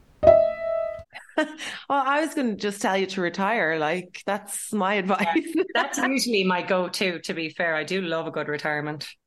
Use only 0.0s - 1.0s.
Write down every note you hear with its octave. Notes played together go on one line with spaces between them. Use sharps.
D#5 E5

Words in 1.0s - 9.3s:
Well, I was going to just tell you to retire. Like, that's my advice. That's usually my go-to. To be fair, I do love a good retirement.